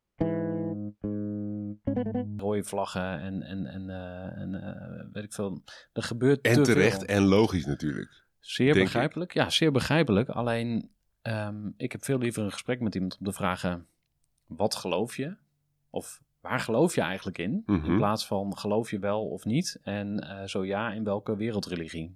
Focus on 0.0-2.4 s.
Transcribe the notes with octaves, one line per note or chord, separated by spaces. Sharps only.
G#2 E3
G#2
G#2 C#4
B3
A3
B3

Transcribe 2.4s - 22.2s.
rode vlaggen en, en, en, eh, en eh, weet ik veel. Er gebeurt En te terecht veel. en logisch natuurlijk. Zeer begrijpelijk. Ja, zeer begrijpelijk. Alleen, ehm, ik heb veel liever een gesprek met iemand om te vragen: wat geloof je? Of waar geloof je eigenlijk in? Mhm. In plaats van geloof je wel of niet? En eh, zo ja, in welke wereldreligie?